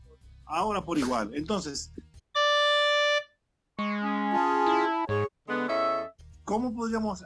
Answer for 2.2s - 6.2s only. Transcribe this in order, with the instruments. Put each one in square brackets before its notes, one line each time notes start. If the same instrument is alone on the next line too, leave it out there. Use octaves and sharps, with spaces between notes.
[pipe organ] D5 D6
[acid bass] G#3 [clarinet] C#6
[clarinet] C#4
[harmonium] F4 G#4 [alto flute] A5
[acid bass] E4
[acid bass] G#2 [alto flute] G#4 [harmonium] C#5
[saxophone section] D3 G#3 B3
E2 C#4 A4 D#5 E5